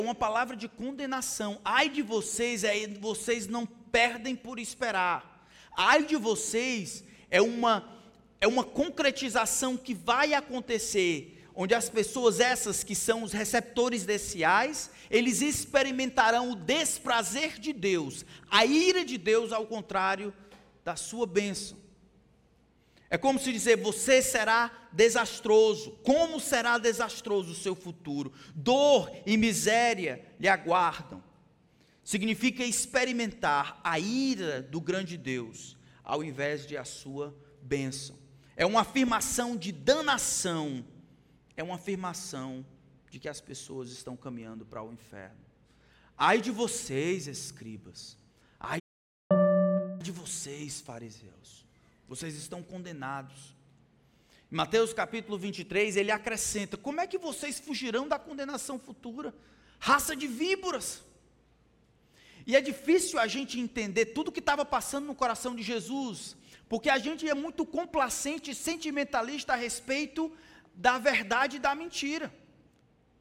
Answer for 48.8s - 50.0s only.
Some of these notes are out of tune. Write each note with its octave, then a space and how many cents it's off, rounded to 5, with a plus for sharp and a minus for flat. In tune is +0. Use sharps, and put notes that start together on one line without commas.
F#3 -25 D5 +0